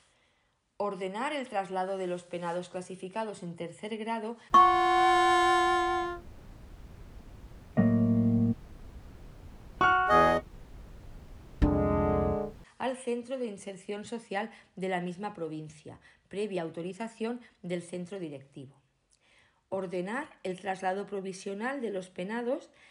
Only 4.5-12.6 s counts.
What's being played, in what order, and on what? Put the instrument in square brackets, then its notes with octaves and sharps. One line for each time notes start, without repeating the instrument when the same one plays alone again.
[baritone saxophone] F4 [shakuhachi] F#5 [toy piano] C#6
[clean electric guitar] A2 F#3 A#3 D#5
[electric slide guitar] F#4 [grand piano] C#6 F6
[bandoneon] E2 D#5 [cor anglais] G#4
[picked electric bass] C2 F2 [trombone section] D3 G#3 [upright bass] D4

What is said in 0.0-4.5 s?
ordenar el traslado de los penados clasificados en tercer grado